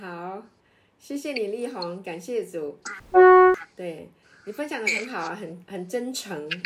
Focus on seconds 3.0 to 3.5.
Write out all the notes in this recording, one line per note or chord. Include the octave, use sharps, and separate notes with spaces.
F#4